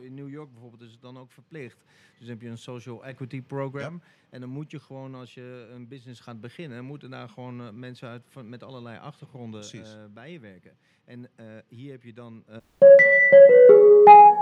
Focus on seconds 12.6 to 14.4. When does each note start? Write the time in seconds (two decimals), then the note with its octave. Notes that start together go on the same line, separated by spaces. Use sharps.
12.82 C#5
12.99 B6
13.32 C#5
13.49 B4
13.69 G#4
14.07 G#5